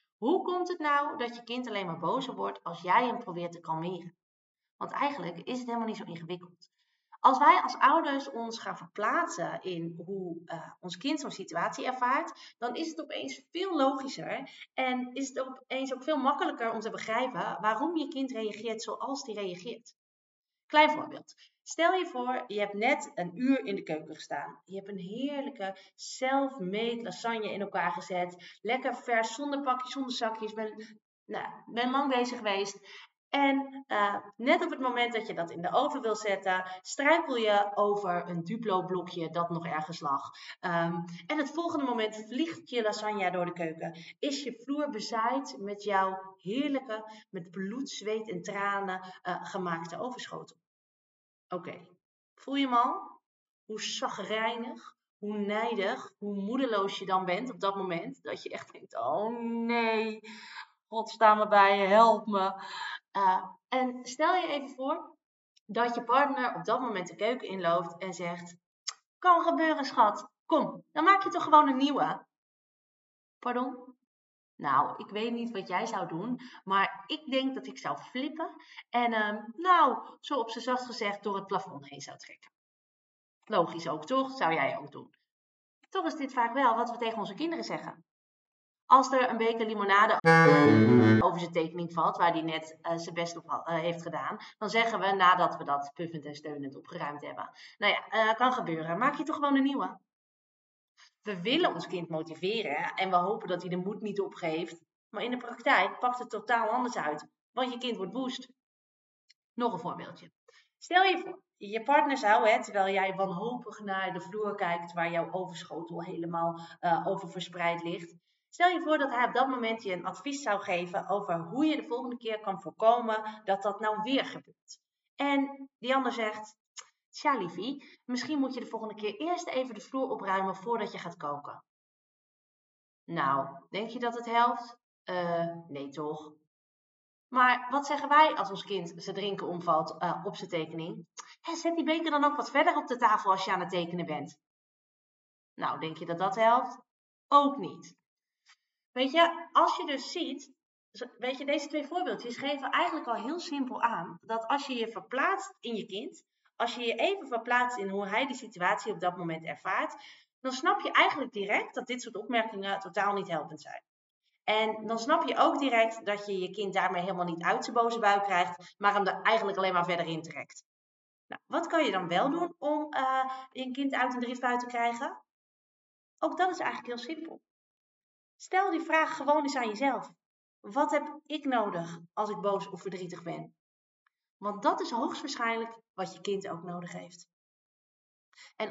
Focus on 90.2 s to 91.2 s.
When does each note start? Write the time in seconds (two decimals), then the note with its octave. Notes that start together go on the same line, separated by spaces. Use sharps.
90.25 E3
90.46 D3
90.66 A2
90.85 B2
90.99 A2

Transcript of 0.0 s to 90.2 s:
Hoe komt het nou dat je kind alleen maar bozer wordt als jij hem probeert te kalmeren? Want eigenlijk is het helemaal niet zo ingewikkeld. Als wij als ouders ons gaan verplaatsen in hoe uh, ons kind zo'n situatie ervaart, dan is het opeens veel logischer en is het opeens ook veel makkelijker om te begrijpen waarom je kind reageert zoals die reageert. Klein voorbeeld. Stel je voor, je hebt net een uur in de keuken gestaan. Je hebt een heerlijke self-made lasagne in elkaar gezet. Lekker vers, zonder pakjes, zonder zakjes. Ben, nou, ben lang bezig geweest. En uh, net op het moment dat je dat in de oven wil zetten, struikel je over een Duplo blokje dat nog ergens lag. Um, en het volgende moment vliegt je lasagne door de keuken. Is je vloer bezaaid met jouw heerlijke, met bloed, zweet en tranen uh, gemaakte overschotel. Oké, voel je hem al? Hoe zagrijnig, hoe nijdig, hoe moedeloos je dan bent op dat moment. Dat je echt denkt, oh nee, God sta me bij help me. Uh, en stel je even voor dat je partner op dat moment de keuken inloopt en zegt: Kan gebeuren, schat. Kom, dan maak je toch gewoon een nieuwe. Pardon? Nou, ik weet niet wat jij zou doen, maar ik denk dat ik zou flippen en, uh, nou, zo op zijn zacht gezegd, door het plafond heen zou trekken. Logisch ook, toch? Zou jij ook doen. Toch is dit vaak wel wat we tegen onze kinderen zeggen. Als er een beker limonade